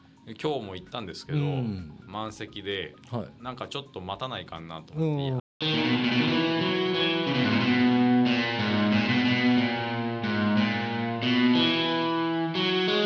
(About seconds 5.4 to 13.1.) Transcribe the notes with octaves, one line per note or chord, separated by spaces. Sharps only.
D#3
A#2
B2
A#2
B2
D#3
E3
F#3
E3
C#3
B2
G#2
A#2
B2
A#2
G#2
A#2
B2
B2
A#2
G#2
A#2
B2
E3
F#3
G#3